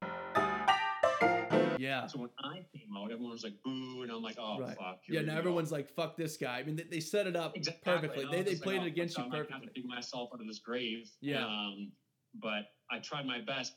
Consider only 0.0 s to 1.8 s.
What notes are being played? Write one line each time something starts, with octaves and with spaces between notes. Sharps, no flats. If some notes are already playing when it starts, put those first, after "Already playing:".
F1
D2 G3 E5 G#5 D#6 A6
G5 A5 D6 A#6 B6 F7
C5 D5 E5
A2 F3 A#4 F5 C7
D#3 F3 F#3 A3 B3 C4